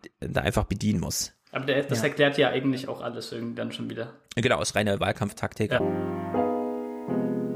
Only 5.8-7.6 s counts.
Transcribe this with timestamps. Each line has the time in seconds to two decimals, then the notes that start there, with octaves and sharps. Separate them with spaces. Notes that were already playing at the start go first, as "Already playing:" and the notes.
Already playing: G2 F3 C4 D#4 G4
6.33 B3 D#4 G#4 B4 F5
7.07 C3 F3 G#3 B3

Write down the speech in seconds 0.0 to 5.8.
da einfach bedienen muss. Aber der, das ja. erklärt ja eigentlich auch alles irgendwie dann schon wieder. Genau, aus reiner Wahlkampftaktik, ja.